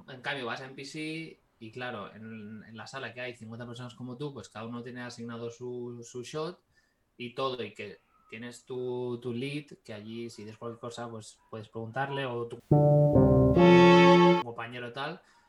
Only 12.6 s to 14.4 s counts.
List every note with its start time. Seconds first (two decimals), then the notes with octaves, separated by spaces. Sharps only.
12.71 D3
13.13 D1 C3 G3
13.56 F3 C#4 A4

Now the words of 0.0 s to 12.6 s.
En cambio, vas a NPC y claro, en, en, la sala que hay 50 personas como tú, pues cada uno tiene asignado su, su shot y todo y que tienes tu, tu, lead, que allí si des cualquier cosa, pues puedes preguntarle o tu